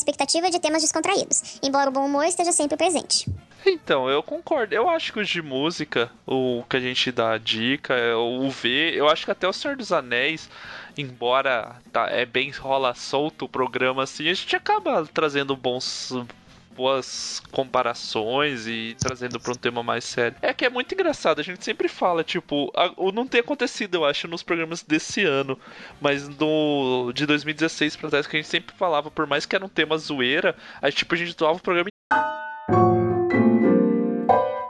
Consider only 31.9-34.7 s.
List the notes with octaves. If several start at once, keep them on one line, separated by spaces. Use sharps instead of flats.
D#5 A5 D#6 F#6
A1 F#2 F3 C#6
F4
A#2 A3 C4 F#4 B6
F3 G3 A#3 C4 D4 F4
B4 C5 D5 F#5 G5 B5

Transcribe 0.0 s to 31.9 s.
expectativa de temas descontraídos, embora o bom humor esteja sempre presente. Então, eu concordo. Eu acho que os de música, o que a gente dá a dica, é o V, eu acho que até o Senhor dos Anéis, embora tá, é bem rola solto o programa assim, a gente acaba trazendo bons boas comparações e trazendo para um tema mais sério. É que é muito engraçado, a gente sempre fala, tipo, a- o não tem acontecido, eu acho, nos programas desse ano, mas no de 2016 pra trás que a gente sempre falava, por mais que era um tema zoeira, aí tipo a gente doava o programa